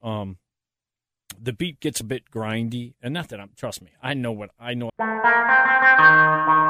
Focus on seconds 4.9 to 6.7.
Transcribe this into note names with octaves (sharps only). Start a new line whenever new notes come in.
A3
A#3
C4
C4
C4
D#3
D#3